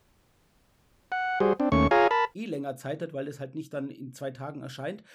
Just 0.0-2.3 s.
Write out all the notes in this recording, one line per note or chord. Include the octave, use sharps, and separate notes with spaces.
F#5
G3 F#4 G#4 C5
C4 D4
D#2 A3 C#4 C#6
F4 G#4 C#5 F5 G#5 A#5
A#4 A5 B5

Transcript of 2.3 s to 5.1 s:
eh länger Zeit hat, weil es halt nicht dann in zwei Tagen erscheint.